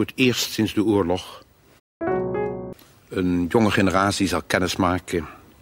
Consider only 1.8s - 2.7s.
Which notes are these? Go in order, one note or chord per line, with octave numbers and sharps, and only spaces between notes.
E4
C#2 B2 F#3 F#4
G#4